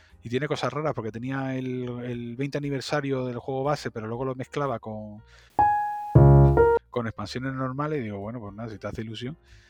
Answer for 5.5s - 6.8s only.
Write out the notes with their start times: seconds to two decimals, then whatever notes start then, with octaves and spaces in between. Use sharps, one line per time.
5.59 G#5
6.15 C#2
6.57 A#4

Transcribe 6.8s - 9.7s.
expansiones normales y digo, bueno, pues nada, si te hace ilusión.